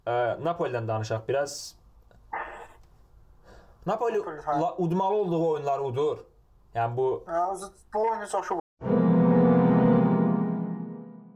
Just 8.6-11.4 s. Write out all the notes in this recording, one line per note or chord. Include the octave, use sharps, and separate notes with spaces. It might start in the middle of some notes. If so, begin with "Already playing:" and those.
C3 E3 F3 G#3 A#3 B3